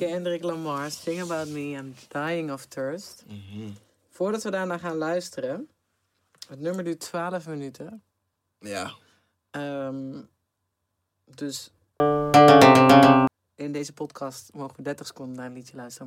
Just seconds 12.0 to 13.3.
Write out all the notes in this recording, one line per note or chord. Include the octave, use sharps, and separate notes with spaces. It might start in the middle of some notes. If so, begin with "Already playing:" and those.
Already playing: D3
D3
C#3
C3
C3
C#3
C3